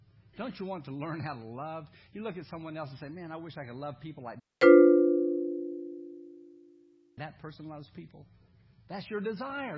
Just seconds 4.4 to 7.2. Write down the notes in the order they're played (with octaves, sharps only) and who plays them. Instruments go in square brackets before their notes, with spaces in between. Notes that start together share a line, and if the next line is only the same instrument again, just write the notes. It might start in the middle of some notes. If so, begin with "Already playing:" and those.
[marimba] D4 F4 B4 C5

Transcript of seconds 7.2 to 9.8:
that person loves people. That's your desire.